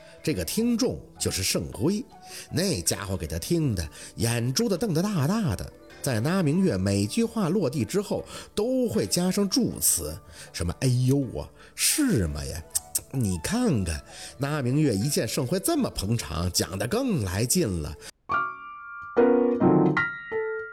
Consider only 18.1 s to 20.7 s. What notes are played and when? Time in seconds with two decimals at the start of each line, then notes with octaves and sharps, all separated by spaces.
18.29 C#6 D6 F6
19.17 B3 C#4 F4 A#4 B4
19.60 D3 D#3 F3 F#3 C4 D#4
19.97 F6 A#6 B6
20.32 A4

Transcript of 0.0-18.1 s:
这个听众就是盛辉，那家伙给他听的眼珠子瞪得大大的，在那明月每句话落地之后都会加上助词，什么“哎呦啊，是吗呀？”你看看，那明月一见盛辉这么捧场，讲的更来劲了，